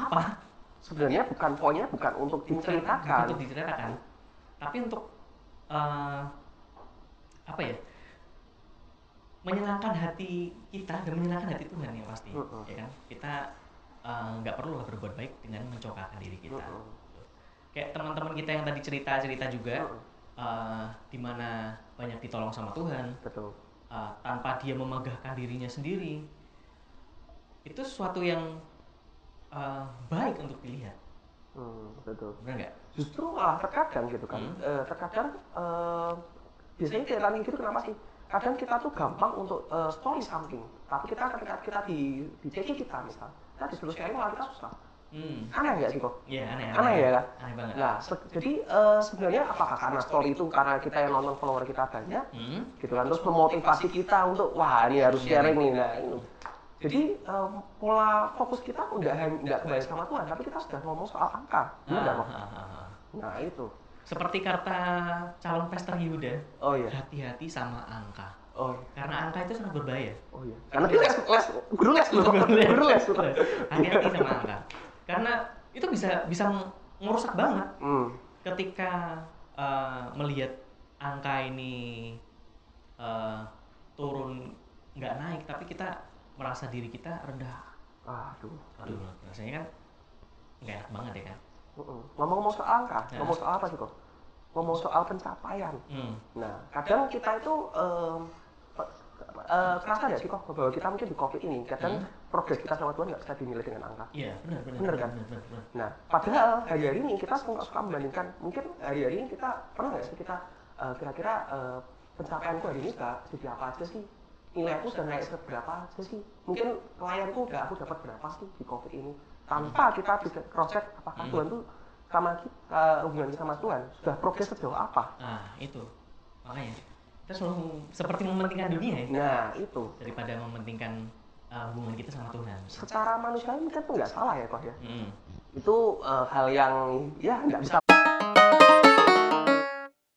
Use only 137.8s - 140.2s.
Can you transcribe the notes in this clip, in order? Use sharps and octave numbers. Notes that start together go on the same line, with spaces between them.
D#4 E5 G#5
D#4
G#3
G#3 D#5 F#5
D#4
C5 D#5
D#4
C#4 A4 C#5
D#3 G#4
F#4
A3
D#3
C#4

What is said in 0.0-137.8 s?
apa? sebenarnya bukan poinnya bukan untuk diceritakan untuk diceritakan, tapi untuk eh, apa ya? Menyenangkan hati kita dan menyenangkan hati Tuhan yang pasti, Mm-mm. ya kan? Kita eh, nggak perlu lah berbuat baik dengan mencokakkan diri kita. Mm-mm. Kayak teman-teman kita yang tadi cerita-cerita juga, Mm-mm. eh, di mana banyak ditolong sama Tuhan betul eh, tanpa dia memegahkan dirinya sendiri, itu sesuatu yang eh, baik untuk dilihat, hmm, betul. Benar nggak? justru malah terkadang gitu kan. Hmm. Eh, terkadang eh, biasanya kelihatan gitu kenapa sih? Kadang kita tuh gampang untuk eh, story something tapi kita ketika kita di di kita misal kita disuruh sharing malah kita susah Hmm, aneh nggak sih kok iya aneh, Aneh ya, kan? Aneh banget. nah se- jadi eh, sebenarnya apakah karena story itu karena kita yang nonton follower kita banyak Hmm, gitu kan terus memotivasi kita untuk wah ini harus sharing nih nah ini jadi eh, pola fokus kita udah nggak kembali sama Tuhan tapi kita sudah ngomong soal angka benar ah, Kok? ah, ah, ah. nah itu Seperti kata calon pester Yehuda, oh iya hati-hati sama angka. oh Karena angka itu sangat berbahaya. Oh iya. Karena les, les, guru les loh. Guru les. Hati-hati sama angka. Karena itu bisa bisa merusak banget Hmm. ketika eh, melihat angka ini eh, turun nggak naik, tapi kita merasa diri kita rendah. Aduh. Aduh, rasanya kan nggak enak banget ya kan. Mm-mm. Ngomong-ngomong soal angka, Ya. ngomong soal apa sih kok? Ngomong soal pencapaian. Hmm. Nah, kadang kita itu em, pe- eh, kerasa nggak sih kok bahwa kita mungkin di covid ini kadang progres kita sama Tuhan nggak bisa dinilai dengan angka Iya, benar benar. Bener kan? Benar, benar, benar. Nah, padahal hari-hari ini kita suka, suka membandingkan, mungkin hari-hari ini kita pernah nggak sih kita eh, kira-kira eh, pencapaianku hari ini gak jadi apa aja sih? Nilaiku sudah naik seberapa aja sih? Mungkin klien udah aku dapat berapa sih di COVID ini? Tanpa kita bisa cross check apakah Tuhan tuh sama kita, hubungan kita sama Tuhan sudah progres sejauh apa? Nah, itu. Makanya kita selalu seperti mementingkan dunia ya Nah, itu. daripada mementingkan uh, hubungan kita sama Tuhan. Secara manusiawi tuh nggak salah ya kok ya. Hmm, Itu eh, hal yang ya nggak bisa